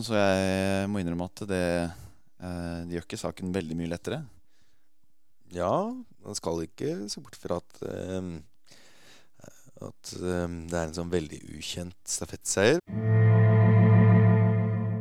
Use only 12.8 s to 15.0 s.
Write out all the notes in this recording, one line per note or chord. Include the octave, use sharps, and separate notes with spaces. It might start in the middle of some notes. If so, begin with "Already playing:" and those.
A2 F3